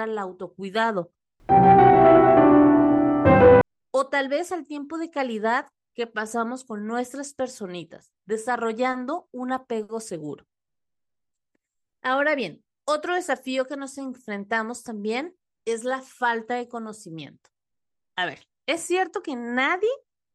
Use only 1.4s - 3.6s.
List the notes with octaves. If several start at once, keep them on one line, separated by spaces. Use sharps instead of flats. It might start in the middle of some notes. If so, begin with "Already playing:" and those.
C2 B2 F#3 G4 G5
G4 G5
F#4 F#5
E4 E5
E4 E5
F#4 F#5
E4 E5
D4 D5
A1 A2 E3 G3 C4 C5
B3 B4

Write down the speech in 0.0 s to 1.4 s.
al autocuidado